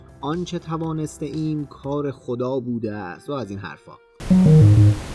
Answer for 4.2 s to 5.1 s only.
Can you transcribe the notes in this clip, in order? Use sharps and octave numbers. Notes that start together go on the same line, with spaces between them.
F#3
D#3
G#2
G#2